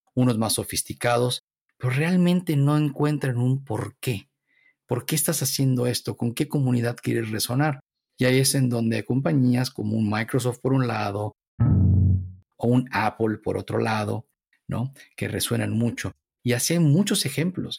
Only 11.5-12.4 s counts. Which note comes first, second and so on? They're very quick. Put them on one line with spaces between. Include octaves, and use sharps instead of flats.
A#2 D3 F#2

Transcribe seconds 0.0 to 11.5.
unos más sofisticados, pero realmente no encuentran un por qué. ¿Por qué estás haciendo esto? ¿Con qué comunidad quieres resonar? Y ahí es en donde compañías como un Microsoft por un lado